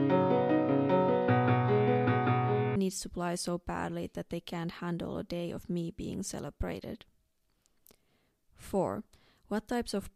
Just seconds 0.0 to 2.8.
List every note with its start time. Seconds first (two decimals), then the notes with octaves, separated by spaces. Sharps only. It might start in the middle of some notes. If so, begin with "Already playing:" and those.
Already playing: C#3 D#4
0.10 F#3
0.30 B3
0.49 D#4
0.69 C#3
0.89 F#3
1.08 B3
1.28 B2
1.48 B2
1.68 G#3
1.87 B3
2.07 B2
2.27 B2
2.48 G#3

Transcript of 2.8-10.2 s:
need supply so badly that they can't handle a day of me being celebrated? 4. What types of